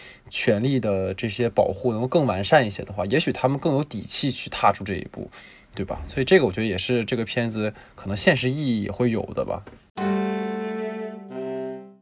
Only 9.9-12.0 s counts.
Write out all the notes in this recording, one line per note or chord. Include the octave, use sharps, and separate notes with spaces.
G3 A3 F#4 C5
C3